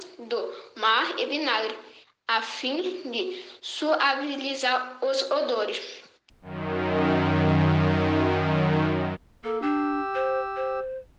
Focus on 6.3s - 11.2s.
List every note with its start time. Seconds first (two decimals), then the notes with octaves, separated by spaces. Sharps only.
6.41 F#2 D#3
9.44 A#3 A4
9.62 D4 G4 E6
10.15 C5
10.56 C5